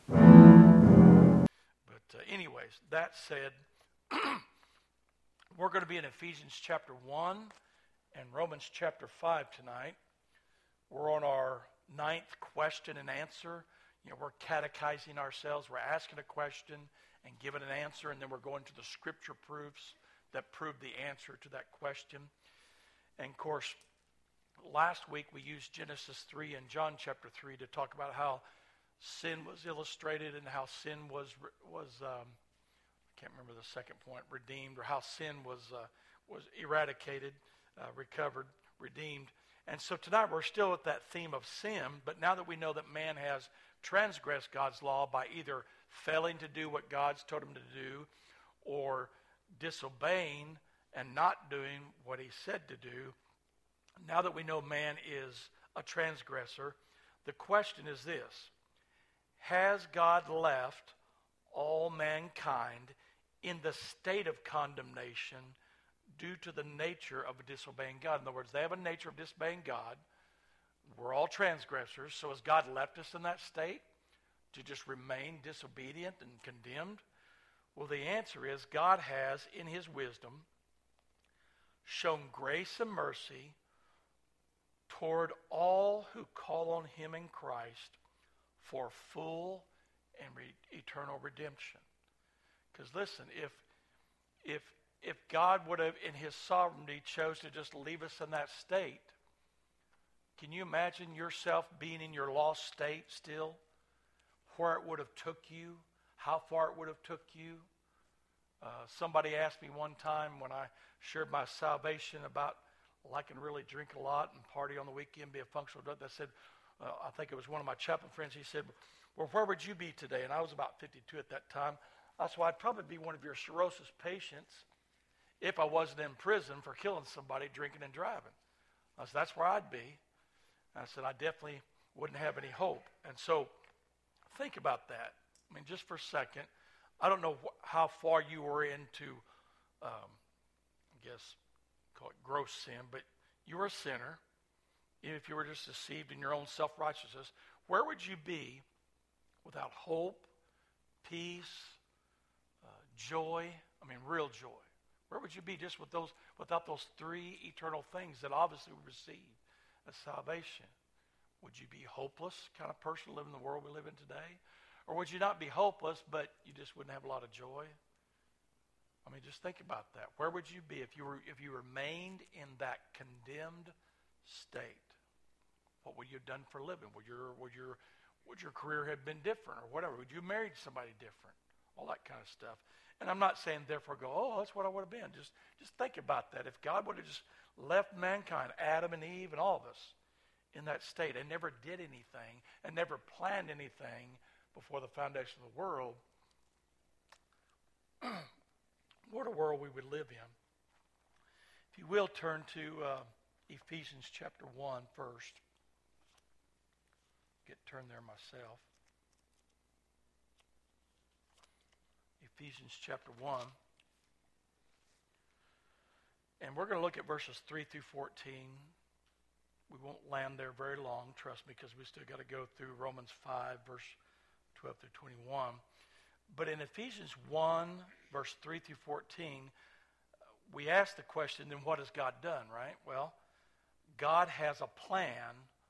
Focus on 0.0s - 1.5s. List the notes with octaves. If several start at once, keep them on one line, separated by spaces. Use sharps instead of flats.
E2 G2 E3 F3 A3
F1 C#2 G#2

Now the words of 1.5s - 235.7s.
But, uh, anyways, that said, we're going to be in Ephesians chapter 1 and Romans chapter 5 tonight. We're on our ninth question and answer. You know, we're catechizing ourselves. We're asking a question and giving an answer, and then we're going to the scripture proofs that prove the answer to that question. And of course, last week we used Genesis 3 and John chapter 3 to talk about how sin was illustrated and how sin was was um, I can't remember the second point redeemed or how sin was uh, was eradicated, uh, recovered, redeemed. And so tonight we're still at that theme of sin, but now that we know that man has transgressed God's law by either failing to do what God's told him to do or disobeying and not doing what he said to do. Now that we know man is a transgressor, the question is this Has God left all mankind in the state of condemnation due to the nature of disobeying God? In other words, they have a nature of disobeying God. We're all transgressors, so has God left us in that state to just remain disobedient and condemned? Well, the answer is God has, in his wisdom, shown grace and mercy toward all who call on him in Christ for full and re- eternal redemption. Because listen, if if if God would have in his sovereignty chose to just leave us in that state, can you imagine yourself being in your lost state still? Where it would have took you, how far it would have took you? Uh, somebody asked me one time when I shared my salvation about liking really drink a lot and party on the weekend, be a functional drug. They said, uh, I think it was one of my chaplain friends. He said, "Well, where would you be today?" And I was about 52 at that time. I said, "I'd probably be one of your cirrhosis patients if I wasn't in prison for killing somebody, drinking and driving." I said, "That's where I'd be." I said, "I definitely wouldn't have any hope." And so, think about that. I mean, just for a second. I don't know wh- how far you were into, um, I guess, call it gross sin, but you were a sinner. Even if you were just deceived in your own self righteousness, where would you be without hope, peace, uh, joy? I mean, real joy. Where would you be just with those, without those three eternal things that obviously we receive as salvation? Would you be hopeless kind of person living in the world we live in today? Or would you not be hopeless, but you just wouldn't have a lot of joy? I mean, just think about that. Where would you be if you were if you remained in that condemned state? What would you have done for a living? Would your would your would your career have been different or whatever? Would you have married somebody different? All that kind of stuff. And I'm not saying therefore go, oh, that's what I would have been. Just just think about that. If God would have just left mankind, Adam and Eve and all of us, in that state and never did anything and never planned anything before the foundation of the world, what a world we would live in. If you will, turn to uh, Ephesians chapter 1 first. Get turned there myself. Ephesians chapter 1. And we're going to look at verses 3 through 14. We won't land there very long, trust me, because we still got to go through Romans 5, verse 12 through 21. But in Ephesians 1, verse 3 through 14, we ask the question then what has God done, right? Well, God has a plan